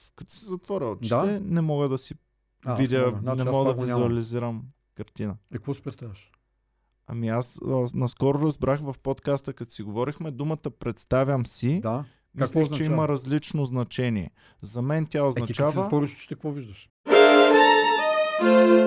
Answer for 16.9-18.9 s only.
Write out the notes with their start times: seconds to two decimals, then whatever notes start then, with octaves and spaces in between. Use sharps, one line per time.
17.10 D4 G#4 A#4 C5 E5 F5
17.50 A4 A5 A#5
17.97 D#5
18.41 A3 F4 C5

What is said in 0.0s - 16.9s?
Като си затворя очите, Да? не мога да си А, видя. Значи не мога да визуализирам картина. Е, какво си представяш? Ами аз а, наскоро разбрах в подкаста, като си говорихме, думата представям си, Да. Какво мислех, че означава? има различно значение. За мен тя Е, ти като си означава... затвориш очите, какво виждаш?